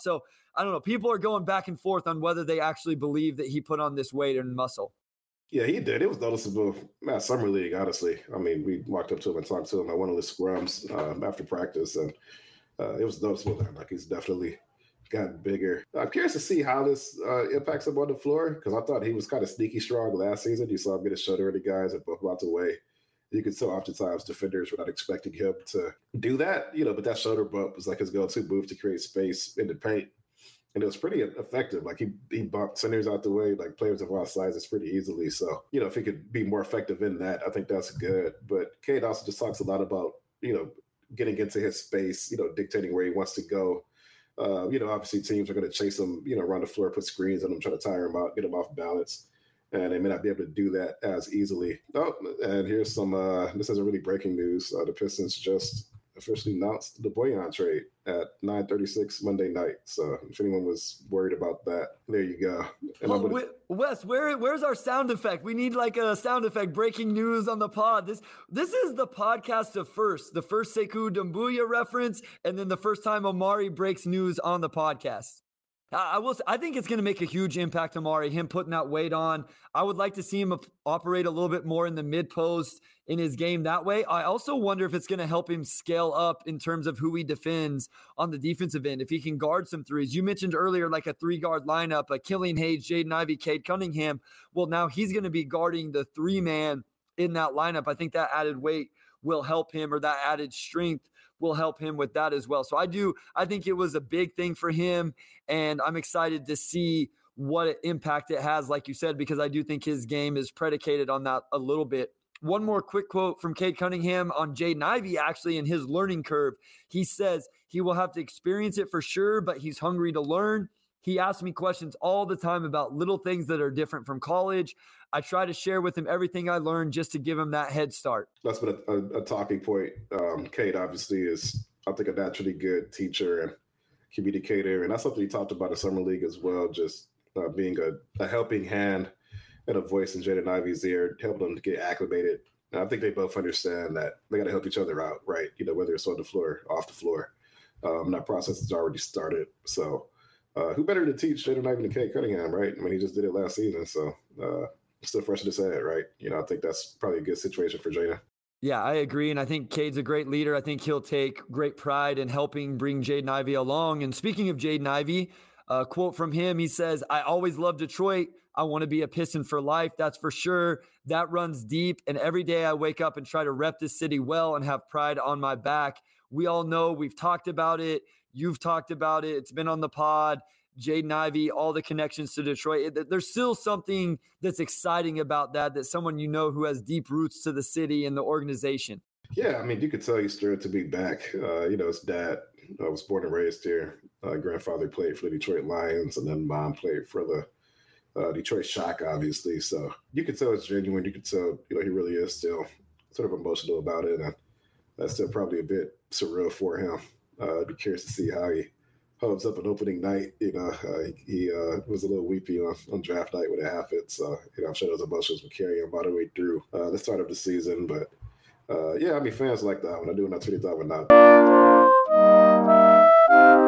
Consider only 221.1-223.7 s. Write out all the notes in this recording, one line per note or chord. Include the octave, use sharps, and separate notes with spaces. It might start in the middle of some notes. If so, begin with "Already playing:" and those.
Already playing: A#3 D4 F4 D5
C5
G3 A#3 D#4 D#5
E5
C4 D#4 G4 F5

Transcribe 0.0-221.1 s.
So, I don't know. People are going back and forth on whether they actually believe that he put on this weight and muscle. Yeah, he did. It was noticeable at summer league. Honestly, I mean, we walked up to him and talked to him at one of the scrums um, after practice, and uh, it was noticeable that like he's definitely gotten bigger. I'm curious to see how this uh, impacts him on the floor because I thought he was kind of sneaky strong last season. You saw him get a shoulder the guys at both out the way. You could tell oftentimes defenders were not expecting him to do that, you know, but that shoulder bump was like his go-to move to create space in the paint and it was pretty effective. Like he he bumped centers out the way, like players of all sizes, pretty easily. So you know, if he could be more effective in that, I think that's good. But Cade also just talks a lot about you know getting into his space, you know, dictating where he wants to go. Uh, you know, obviously teams are going to chase him, you know, around the floor, put screens on him, try to tire him out, get him off balance. And they may not be able to do that as easily. Oh, and here's some. Uh, this isn't really breaking news. Uh, the Pistons just officially announced the Bojan trade at 9:36 Monday night. So if anyone was worried about that, there you go. Well, gonna... Wes, where where's our sound effect? We need like a sound effect. Breaking news on the pod. This this is the podcast of first, the first Sekou Doumbouya reference, and then the first time Omari breaks news on the podcast. I will. I think it's going to make a huge impact, Omari. Him putting that weight on. I would like to see him operate a little bit more in the mid post in his game that way. I also wonder if it's going to help him scale up in terms of who he defends on the defensive end. If he can guard some threes, you mentioned earlier like a three guard lineup, a Killian Hayes, Jaden Ivey, Cade Cunningham. Well, now he's going to be guarding the three man in that lineup. I think that added weight will help him, or that added strength will help him with that as well. So I do, I think it was a big thing for him. And I'm excited to see what impact it has, like you said, because I do think his game is predicated on that a little bit. One more quick quote from Cade Cunningham on Jaden Ivey, actually, in his learning curve. He says he will have to experience it for sure, but he's hungry to learn. He asks me questions all the time about little things that are different from college. I try to share with him everything I learned just to give him that head start. That's been a, a, a talking point. Um, Cade obviously is, I think, a naturally good teacher and communicator, and that's something he talked about in summer league as well. Just uh, being a, a, helping hand and a voice in Jaden Ivey's ear, helping them to get acclimated. And I think they both understand that they got to help each other out, right? You know, whether it's on the floor, off the floor. Um, that process has already started. So, uh, who better to teach Jaden Ivey than Cade Cunningham, right? I mean, he just did it last season, so uh, still fresh to say it, right? You know, I think that's probably a good situation for Jaden. Yeah, I agree. And I think Cade's a great leader. I think he'll take great pride in helping bring Jaden Ivey along. And speaking of Jaden Ivey, a quote from him he says, I always love Detroit. I want to be a Piston for life. That's for sure. That runs deep. And every day I wake up and try to rep this city well and have pride on my back. We all know we've talked about it. You've talked about it. It's been on the pod. Jaden Ivey, all the connections to Detroit. There's still something that's exciting about that, that someone you know who has deep roots to the city and the organization. Yeah, I mean, you could tell he's thrilled to be back. Uh, you know, his dad uh, was born and raised here. Uh, grandfather played for the Detroit Lions, and then mom played for the uh, Detroit Shock, obviously. So you could tell it's genuine. You could tell, you know, he really is still sort of emotional about it, and that's still probably a bit surreal for him. Uh, I'd be curious to see how he holds up an opening night. You know, uh, he uh, was a little weepy on, on draft night when it happened. So, you know, I'm sure those emotions will carry him all the way through uh, the start of the season. But uh, yeah, I mean, fans like that one. I do not really thought one out.